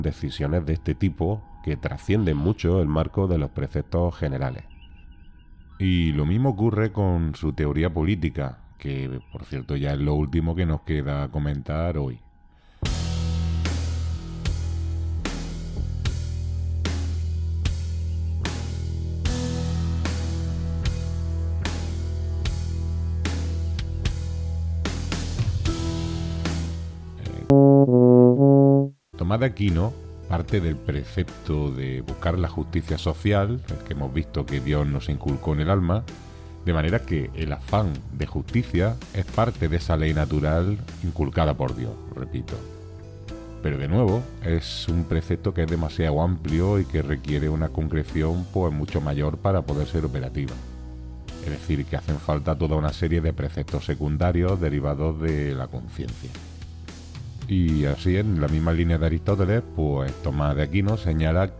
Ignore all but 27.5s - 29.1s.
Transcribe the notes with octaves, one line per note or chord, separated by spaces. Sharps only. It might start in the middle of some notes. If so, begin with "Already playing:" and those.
Already playing: C#3
B2
C#3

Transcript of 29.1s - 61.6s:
Tomás de Aquino parte del precepto de buscar la justicia social, el que hemos visto que Dios nos inculcó en el alma, de manera que el afán de justicia es parte de esa ley natural inculcada por Dios, repito. Pero de nuevo, es un precepto que es demasiado amplio y que requiere una concreción pues mucho mayor para poder ser operativa. Es decir, que hacen falta toda una serie de preceptos secundarios derivados de la conciencia. Y así, en la misma línea de Aristóteles, pues Tomás de Aquino señala